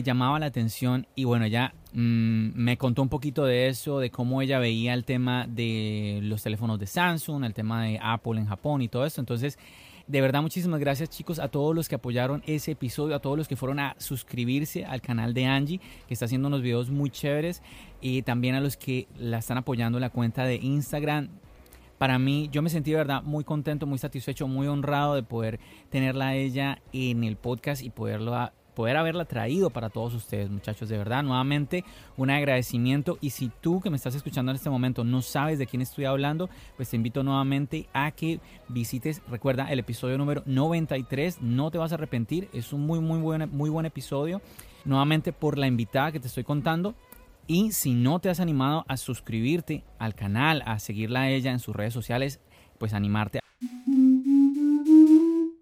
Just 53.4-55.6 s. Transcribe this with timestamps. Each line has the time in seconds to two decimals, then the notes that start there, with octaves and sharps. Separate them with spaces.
53.62 B3
53.87 C#4
53.93 C4
54.24 C#4
54.54 D4
54.85 D#4
55.07 D#4
55.16 E4